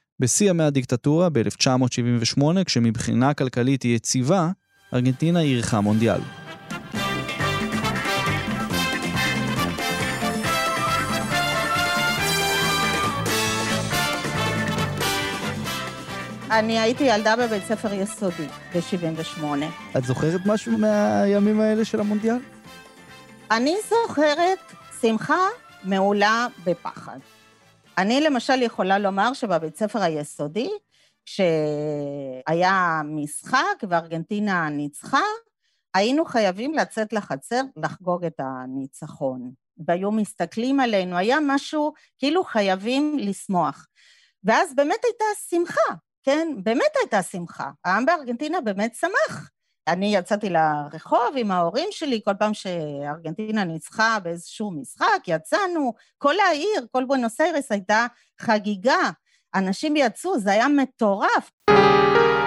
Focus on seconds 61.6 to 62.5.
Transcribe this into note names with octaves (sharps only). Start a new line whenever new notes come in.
D#2 C#3 G3 G#4
G4
G#4
A#4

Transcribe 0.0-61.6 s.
בשיא ימי הדיקטטורה, ב-1978, כשמבחינה כלכלית היא יציבה, ארגנטינה אירחה מונדיאל. אני הייתי ילדה בבית ספר יסודי ב-78. את זוכרת משהו מהימים האלה של המונדיאל? אני זוכרת שמחה מעולה בפחד. אני למשל יכולה לומר שבבית ספר היסודי, כשהיה משחק וארגנטינה ניצחה, היינו חייבים לצאת לחצר לחגוג את הניצחון. והיו מסתכלים עלינו, היה משהו כאילו חייבים לשמוח. ואז באמת הייתה שמחה, כן? באמת הייתה שמחה. העם בארגנטינה באמת שמח. אני יצאתי לרחוב עם ההורים שלי, כל פעם שארגנטינה ניצחה באיזשהו משחק, יצאנו, כל העיר, כל בונוס איירס הייתה חגיגה. אנשים יצאו, זה היה מטורף,